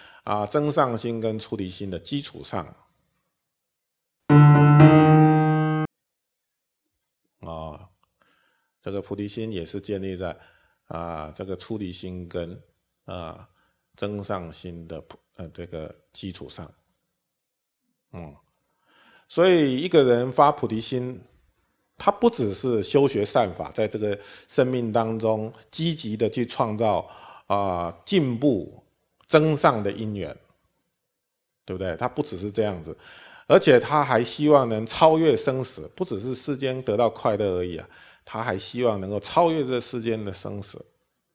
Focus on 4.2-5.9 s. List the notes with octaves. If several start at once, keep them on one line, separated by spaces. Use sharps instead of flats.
D3
D3
D#3